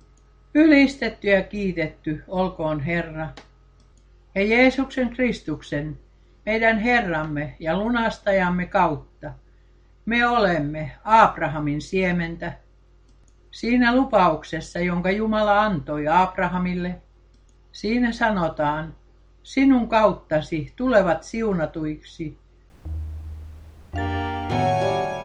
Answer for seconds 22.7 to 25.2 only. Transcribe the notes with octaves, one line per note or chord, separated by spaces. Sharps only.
D#2
F2 A#3 D4 G4 F5 A6
A2 D#3 F#3 A3 B3 C#5 F#5 G#5
G3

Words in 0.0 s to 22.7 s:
Ylistetty ja kiitetty olkoon Herra. Ja Jeesuksen Kristuksen, meidän Herramme ja lunastajamme kautta, me olemme Abrahamin siementä, Siinä lupauksessa, jonka Jumala antoi Abrahamille, siinä sanotaan, sinun kauttasi tulevat siunatuiksi